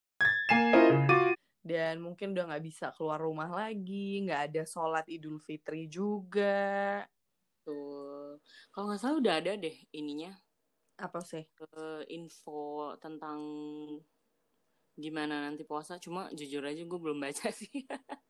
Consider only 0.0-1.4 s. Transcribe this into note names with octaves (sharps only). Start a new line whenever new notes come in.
G#6 A6
A#3 G#5 C7 E7
C#4 E4 F4 A#4 C5 D#5
C#3
F4 F#4 D6 A6 D#7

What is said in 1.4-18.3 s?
dan mungkin udah nggak bisa keluar rumah lagi. Nggak ada sholat idul fitri juga. Tuh kalau nggak salah udah ada deh ininya. Apa sih? Uh, info tentang gimana nanti puasa. Cuma jujur aja gue belum baca sih.